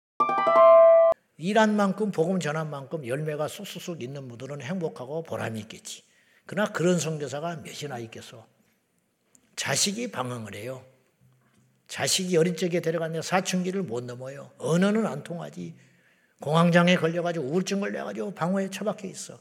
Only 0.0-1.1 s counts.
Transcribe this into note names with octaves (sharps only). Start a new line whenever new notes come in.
D6
G5
B5
E5
C6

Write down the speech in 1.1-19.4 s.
일한 만큼 복음 전한 만큼 열매가 쑥쑥쑥 있는 분들은 행복하고 보람이 있겠지. 그러나 그런 성교사가 몇이나 있겠어. 자식이 방황을 해요. 자식이 어린 적에 데려갔는데 사춘기를 못 넘어요. 언어는 안 통하지. 공황장애 걸려가지고 우울증 걸려가지고 방어에 처박혀 있어.